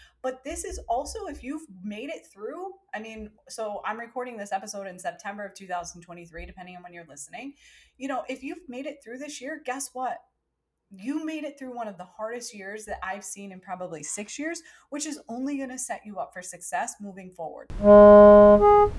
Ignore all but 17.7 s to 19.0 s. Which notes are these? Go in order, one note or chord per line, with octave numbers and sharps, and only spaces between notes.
G#3
G#4